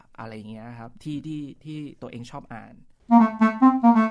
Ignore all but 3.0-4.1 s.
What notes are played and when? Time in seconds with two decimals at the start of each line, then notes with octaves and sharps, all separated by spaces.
3.11 A#3
3.19 A3
3.40 A3
3.61 C4
3.83 A#3
3.94 A3